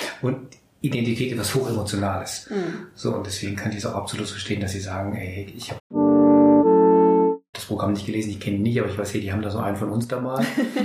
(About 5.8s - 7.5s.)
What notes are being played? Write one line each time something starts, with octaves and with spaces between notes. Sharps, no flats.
G2 D3 G3 A#3 D4
F#3 A3 C#4 E4 A4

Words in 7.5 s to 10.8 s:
das Programm nicht gelesen, ich kenne ihn nicht, aber ich weiß, hey, die haben da so einen von uns da mal